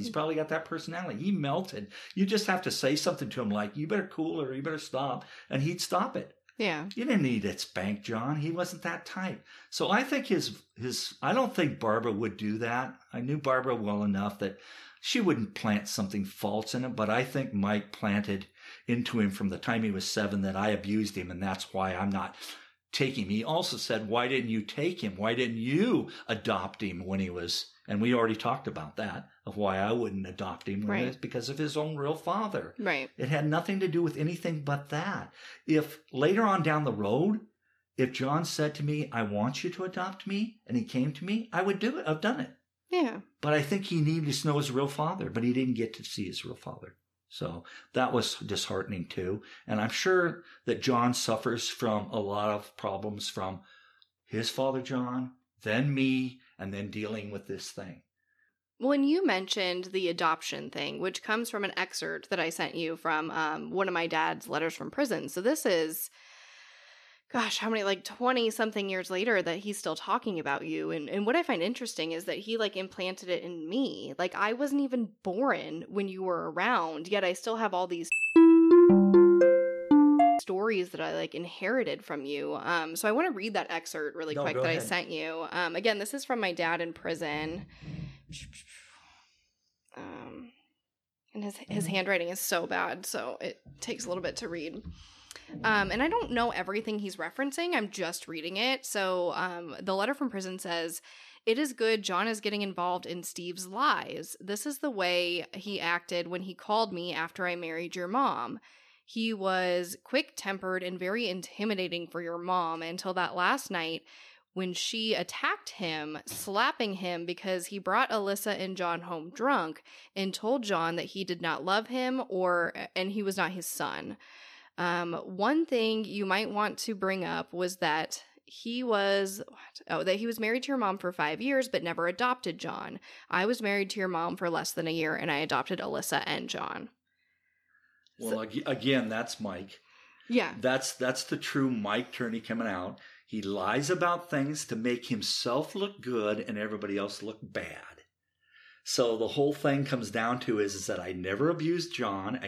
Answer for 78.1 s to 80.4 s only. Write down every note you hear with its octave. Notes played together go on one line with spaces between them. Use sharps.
E7
E4
F4
G3
F4
C5
D4
F5